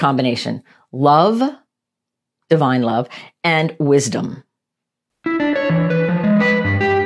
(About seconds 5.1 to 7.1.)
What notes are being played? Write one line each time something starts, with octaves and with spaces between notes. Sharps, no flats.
E4
D4
C#5
E3
B4
F3
G#3
B4
G2
G4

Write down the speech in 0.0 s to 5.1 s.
combination love, divine love, and wisdom.